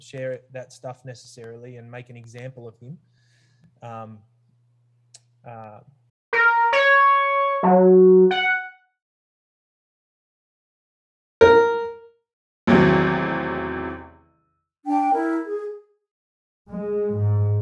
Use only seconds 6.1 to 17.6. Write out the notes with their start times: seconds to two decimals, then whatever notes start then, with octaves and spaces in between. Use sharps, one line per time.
6.33 A#4
6.73 C#5
7.63 F#3
8.31 F#5
11.41 A#4
12.67 A1 E2 C3 D#3 E3 F#3
14.86 D4 G5
15.13 E4 A#4
15.45 G#4
16.71 G#3
17.15 G#2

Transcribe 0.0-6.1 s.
share that stuff necessarily and make an example of him. Um, uh,